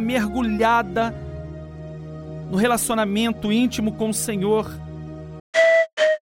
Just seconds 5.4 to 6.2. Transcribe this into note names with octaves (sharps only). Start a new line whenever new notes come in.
E5
D#5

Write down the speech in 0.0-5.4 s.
mergulhada no relacionamento íntimo com o Senhor,